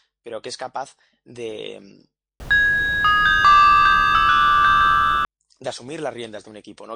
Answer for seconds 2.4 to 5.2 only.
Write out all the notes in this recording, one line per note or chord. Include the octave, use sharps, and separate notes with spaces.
G#6
D#6
G6
D6
G6
E6
F#6
G6
G6